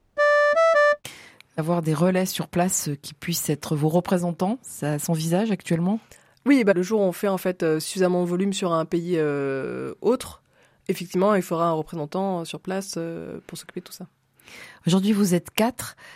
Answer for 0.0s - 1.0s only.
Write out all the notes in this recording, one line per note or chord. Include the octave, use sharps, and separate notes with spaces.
D5
E5
D5